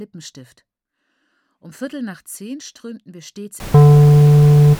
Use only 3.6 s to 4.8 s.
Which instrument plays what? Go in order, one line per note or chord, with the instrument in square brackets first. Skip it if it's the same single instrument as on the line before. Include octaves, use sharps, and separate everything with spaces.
[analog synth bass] D3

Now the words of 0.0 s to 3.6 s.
Lippenstift. Um Viertel nach zehn strömten wir stets